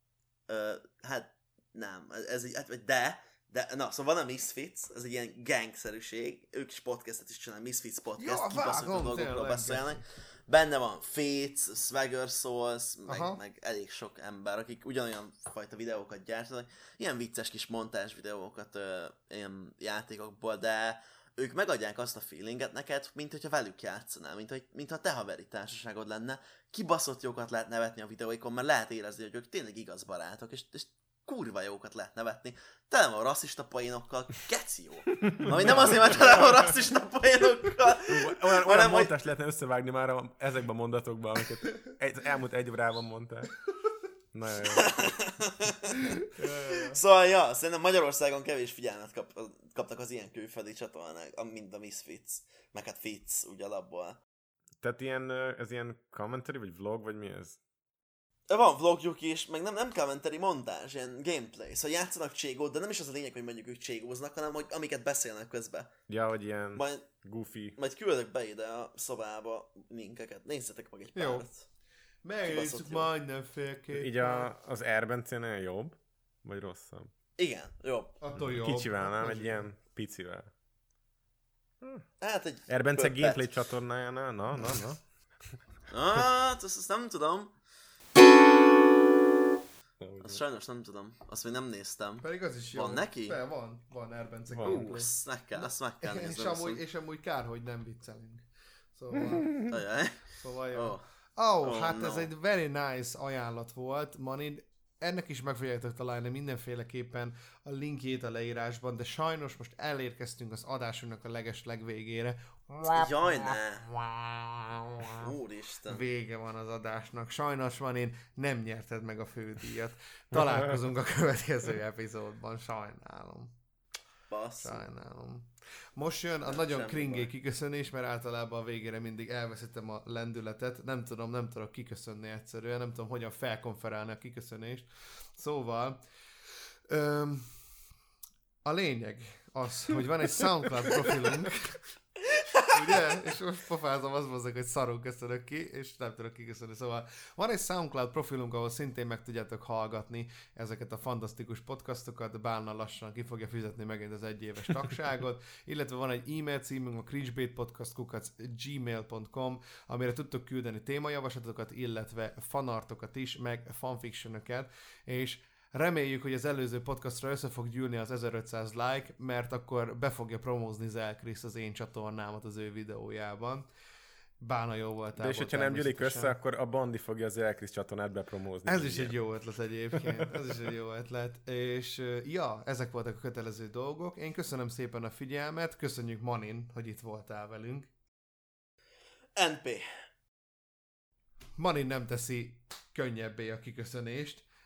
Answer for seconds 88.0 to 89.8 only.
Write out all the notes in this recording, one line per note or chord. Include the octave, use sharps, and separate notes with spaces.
C#4 D4 F#4 A4 B4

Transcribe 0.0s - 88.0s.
Ö, hát nem, ez egy, hát, de, De na, szóval van a Misfits, ez egy ilyen gangszerűség, ők is podcastet is csinálnak, Misfits podcast, Ja, kibaszott a vágom, dolgokról beszélnek. Benne van Fates, Swagger Souls, Aha. meg, meg, elég sok ember, akik ugyanolyan fajta videókat gyártanak, ilyen vicces kis montázs videókat ö, ilyen játékokból, de ők megadják azt a feelinget neked, mint hogyha velük játszanál, mint, hogy, mint ha te haveri társaságod lenne, kibaszott jókat lehet nevetni a videóikon, mert lehet érezni, hogy ők tényleg igaz barátok, és, és kurva jókat lehet nevetni. Tele van rasszista poénokkal, geci jó. Ami nem azért, mert tele van rasszista poénokkal, Olyan, olyan hanem, hogy mondást lehetne összevágni már a, ezekben a mondatokban, amiket egy, elmúlt egy órában mondtál. Nagyon jó. Szóval, ja, szerintem Magyarországon kevés figyelmet kap, kaptak az ilyen külföldi csatornák, mint a Misfits, meg hát Fits, úgy alapból. Tehát ilyen, ez ilyen commentary, vagy vlog, vagy mi ez? Van vlogjuk is, meg nem, nem commentary montázs, ilyen gameplay. Szóval játszanak cségót, de nem is az a lényeg, hogy mondjuk ők cségóznak, hanem hogy amiket beszélnek közben. Ja, hogy ilyen Majd, goofy. majd küldök be ide a szobába linkeket. Nézzetek meg egy Jó. párat. Megnézzük majdnem félképp. Így a, az Airbencénél jobb? Vagy rosszabb? Igen, jobb. Attól jobb. Kicsivel, nem? Egy ilyen picivel. Hát egy... Erbence gameplay csatornájánál? Na, na, na. Hát, azt, azt nem tudom.